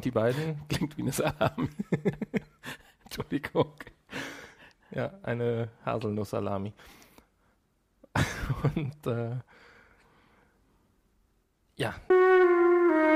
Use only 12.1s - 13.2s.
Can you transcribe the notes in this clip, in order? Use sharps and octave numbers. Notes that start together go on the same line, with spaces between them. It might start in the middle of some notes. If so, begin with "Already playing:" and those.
Already playing: F#4
F4
D#4